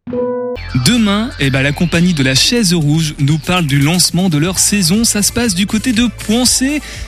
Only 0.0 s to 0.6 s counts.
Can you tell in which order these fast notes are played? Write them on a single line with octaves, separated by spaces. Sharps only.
B3 A#3 B4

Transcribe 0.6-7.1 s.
demain, eh ben, la compagnie de la Chaise Rouge nous parle du lancement de leur saison. Ça se passe du côté de Poincé